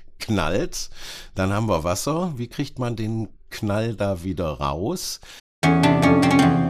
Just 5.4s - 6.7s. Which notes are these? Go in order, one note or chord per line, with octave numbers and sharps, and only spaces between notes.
E2 C#4
C3 D4
F2 C#4
C3 C4
C#4
E2 C4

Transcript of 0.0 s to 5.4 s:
knallt. Dann haben wir Wasser. Wie kriegt man den Knall da wieder raus?